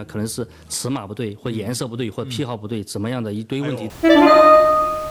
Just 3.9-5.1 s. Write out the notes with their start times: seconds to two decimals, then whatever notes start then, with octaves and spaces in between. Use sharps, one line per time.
4.03 E4
4.09 D5
4.15 D4
4.21 F4
4.26 D#5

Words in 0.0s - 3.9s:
可能是尺码不对，或颜色不对，或批号不对，怎么样的一堆问题？